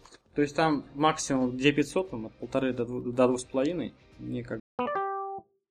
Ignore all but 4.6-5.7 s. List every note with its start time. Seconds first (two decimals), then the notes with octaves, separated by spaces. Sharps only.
4.79 B3
4.87 D5
4.95 G4